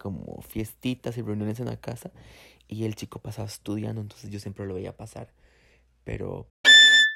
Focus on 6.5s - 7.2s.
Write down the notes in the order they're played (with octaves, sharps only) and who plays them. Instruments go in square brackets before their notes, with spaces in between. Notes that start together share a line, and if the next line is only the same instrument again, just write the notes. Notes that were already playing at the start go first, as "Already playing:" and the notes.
[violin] A6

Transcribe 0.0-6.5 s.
como fiestitas y reuniones en la casa y el chico pasaba estudiando, entonces yo siempre lo veía pasar, pero,